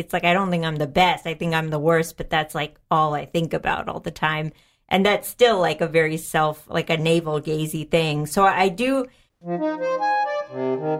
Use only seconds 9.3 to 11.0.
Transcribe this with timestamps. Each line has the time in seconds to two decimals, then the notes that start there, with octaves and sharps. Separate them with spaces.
9.44 F3
9.58 D#4
9.80 C5
10.01 G#5
10.25 D5
10.48 C3
10.77 D#3